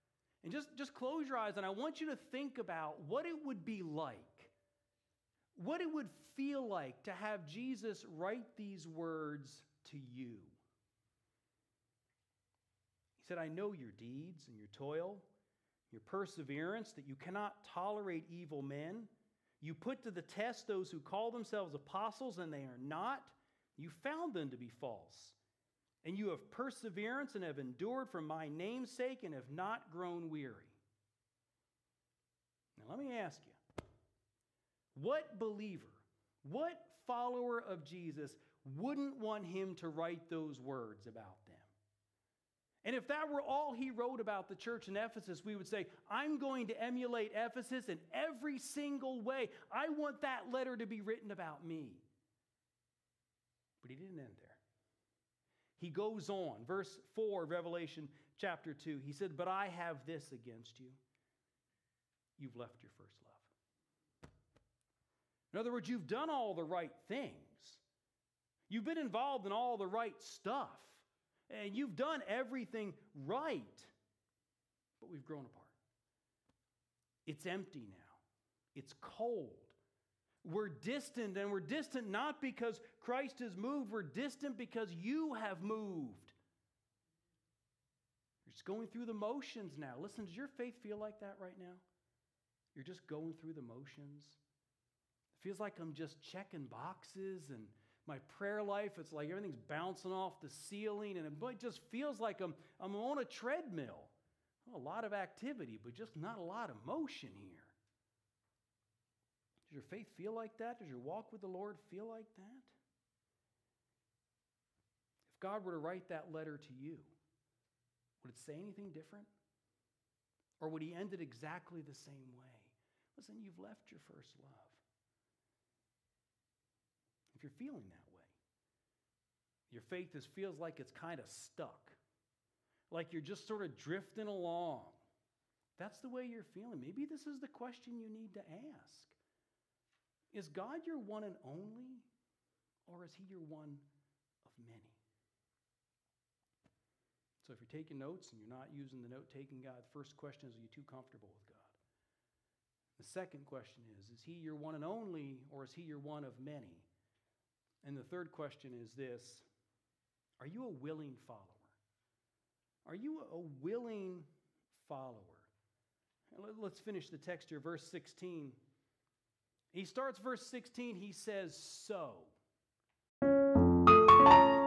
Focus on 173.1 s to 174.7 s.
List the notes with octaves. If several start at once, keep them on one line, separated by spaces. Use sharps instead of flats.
C#4
F2
A3 D#6
C#6
C#4
A5
A#5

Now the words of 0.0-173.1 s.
And just, just close your eyes, and I want you to think about what it would be like, what it would feel like to have Jesus write these words to you. He said, I know your deeds and your toil, your perseverance, that you cannot tolerate evil men you put to the test those who call themselves apostles and they are not. You found them to be false. And you have perseverance and have endured for my name's sake and have not grown weary. Now, let me ask you what believer, what follower of Jesus wouldn't want him to write those words about? And if that were all he wrote about the church in Ephesus, we would say, I'm going to emulate Ephesus in every single way. I want that letter to be written about me. But he didn't end there. He goes on, verse 4, Revelation chapter 2. He said, But I have this against you. You've left your first love. In other words, you've done all the right things, you've been involved in all the right stuff and you've done everything right, but we've grown apart. It's empty now, it's cold. We're distant, and we're distant not because Christ has moved, we're distant because you have moved. You're just going through the motions now. Listen, does your faith feel like that right now? You're just going through the motions. It feels like I'm just checking boxes and my prayer life, it's like everything's bouncing off the ceiling, and it just feels like I'm, I'm on a treadmill. A lot of activity, but just not a lot of motion here. Does your faith feel like that? Does your walk with the Lord feel like that? If God were to write that letter to you, would it say anything different? Or would he end it exactly the same way? Listen, you've left your first love. If you're feeling that way. Your faith is, feels like it's kind of stuck, like you're just sort of drifting along. That's the way you're feeling. Maybe this is the question you need to ask Is God your one and only, or is He your one of many? So if you're taking notes and you're not using the note taking guide, the first question is Are you too comfortable with God? The second question is Is He your one and only, or is He your one of many? And the third question is this Are you a willing follower? Are you a willing follower? Let's finish the text here, verse 16. He starts verse 16, he says, So.